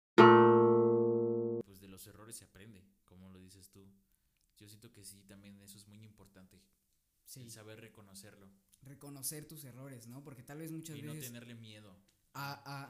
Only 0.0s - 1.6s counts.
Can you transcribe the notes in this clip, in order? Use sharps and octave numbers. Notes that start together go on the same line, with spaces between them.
A#2 A3